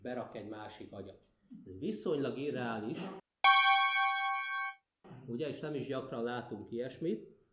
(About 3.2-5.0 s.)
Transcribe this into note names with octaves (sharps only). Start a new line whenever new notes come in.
G5 C#6